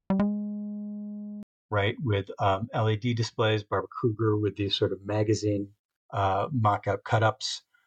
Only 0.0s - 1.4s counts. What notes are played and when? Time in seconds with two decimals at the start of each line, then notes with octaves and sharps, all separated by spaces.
0.10 G3
0.19 G#3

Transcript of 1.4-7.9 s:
right, with um, LED displays, Barbara Kruger with these sort of magazine uh, mock out cut ups.